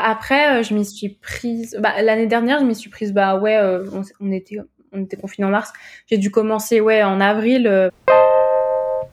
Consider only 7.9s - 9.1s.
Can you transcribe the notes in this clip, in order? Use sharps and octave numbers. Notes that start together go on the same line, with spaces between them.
C5 D#5 A5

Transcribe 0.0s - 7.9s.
après, euh, je m'y suis prise. Bah l'année dernière, je m'y suis prise. Bah ouais, on, était on était confinés en mars. J'ai dû commencer ouais en avril,